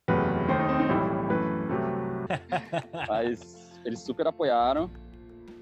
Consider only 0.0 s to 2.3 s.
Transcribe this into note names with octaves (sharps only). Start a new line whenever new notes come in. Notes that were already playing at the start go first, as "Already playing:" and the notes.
F#1 E2 C3 F#3 A3 B4
D#2 D#3 A3 C5
D#4
C4
D#4
B1 A2 E3 G3 E4
F#2 E3 A3 B4
C2 C3 F#3 A3